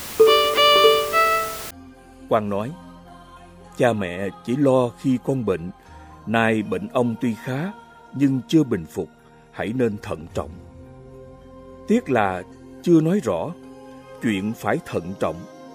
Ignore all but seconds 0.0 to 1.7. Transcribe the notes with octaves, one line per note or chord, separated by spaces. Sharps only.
A4
G4 D5
D5
G4
A4
E5